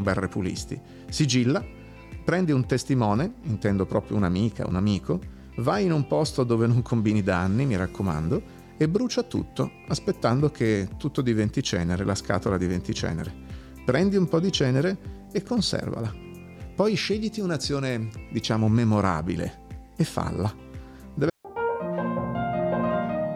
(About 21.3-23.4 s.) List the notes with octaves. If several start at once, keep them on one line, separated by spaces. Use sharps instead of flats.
G4
A#4
C5
F3 D#5
A#2 C5
C2 C5
C2 F5
F3 D#5
A#2 C5
D#5
G3 F5
D#3 D#5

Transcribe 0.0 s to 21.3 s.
bel repulisti. Sigilla, prendi un testimone, intendo proprio un'amica, un amico, vai in un posto dove non combini danni, mi raccomando, e brucia tutto, aspettando che tutto diventi cenere, la scatola diventi cenere. Prendi un po' di cenere e conservala poi scegliti un'azione, diciamo, memorabile e falla. Deve